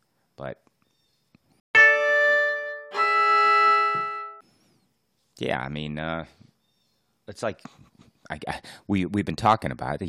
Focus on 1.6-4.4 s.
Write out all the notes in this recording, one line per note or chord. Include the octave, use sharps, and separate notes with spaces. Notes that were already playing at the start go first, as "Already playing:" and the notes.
A4 D5
G#4 E5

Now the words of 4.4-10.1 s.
yeah, I mean, uh, it's like I, I, we we've been talking about it.